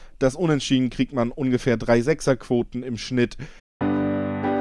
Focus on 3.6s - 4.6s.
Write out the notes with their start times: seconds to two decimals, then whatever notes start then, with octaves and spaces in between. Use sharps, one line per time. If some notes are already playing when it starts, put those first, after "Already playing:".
3.81 G2 D3 B3 D4
4.43 B3 D4 G4